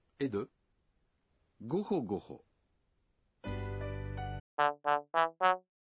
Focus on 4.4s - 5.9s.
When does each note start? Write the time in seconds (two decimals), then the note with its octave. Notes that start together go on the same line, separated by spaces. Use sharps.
4.59 D3
4.86 D3
5.14 E3
5.42 F#3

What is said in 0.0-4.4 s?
et de Goho Goho.